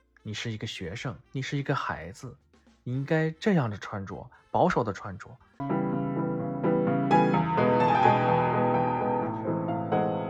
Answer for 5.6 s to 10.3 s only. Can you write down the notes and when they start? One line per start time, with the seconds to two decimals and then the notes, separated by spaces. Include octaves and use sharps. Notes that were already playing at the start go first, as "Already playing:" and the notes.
Already playing: C#3 B5
5.69 E3 G3 B3
5.93 C#3
6.16 E3 G3 B3
6.39 C#3
6.63 E3 G3 B3
6.87 C#3
7.11 E3 G3 B3 G#5
7.34 E2
7.57 B2 G#3 B3
7.80 E2 A5
7.88 G#5
7.95 G5
8.03 B2 G#3 B3 G#5
8.28 E2
8.51 B2 G#3 B3
8.74 E2 G5
8.98 B2 G#3 B3
9.21 A2
9.45 E3 G#3 C4
9.68 A2 F5
9.92 E3 G#3 C4 F#5